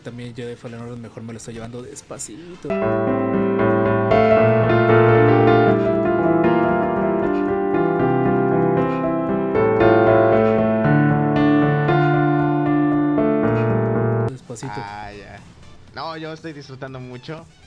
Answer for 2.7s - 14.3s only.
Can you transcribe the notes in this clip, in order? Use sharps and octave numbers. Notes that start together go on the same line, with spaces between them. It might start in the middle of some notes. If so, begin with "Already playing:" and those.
Already playing: G3 E5
A2
C4
G3
A2
A2
A3 F5
E5
A#2
A3
F4
A#2 A4
A4
D4
G4
A3
F4
G3 E4
E4
G3
F4
E3
E4
A#3 F4
E4
G3
F4
G3
E4
D4 F4
D4 G4
E3 F4
C3 G4
G3 F4
E3
C4
E4
G3
A2 A4
A2 F4
A2 E4
A3
A3
D3
D3
D4
D3
D3 F4
D4
D4
D4
D4
A3
A#2
G3
A#2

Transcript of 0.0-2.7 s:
también Jedi Fallen Order mejor me lo estoy llevando despacito,